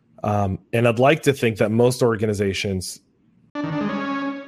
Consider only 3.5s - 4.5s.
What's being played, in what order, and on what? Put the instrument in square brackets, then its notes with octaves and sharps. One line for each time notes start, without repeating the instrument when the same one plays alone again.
[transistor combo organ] D4
D#3
D4
G#3
C#4